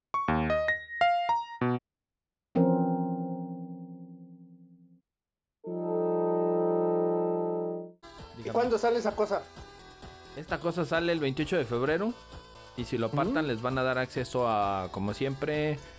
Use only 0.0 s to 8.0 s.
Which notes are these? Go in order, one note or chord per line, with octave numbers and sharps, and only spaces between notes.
C#6
D#2
D#5
A#6
F5
A#5
B2
E3 F3 C4 C#4 A#4
F3 G3 D#4 A4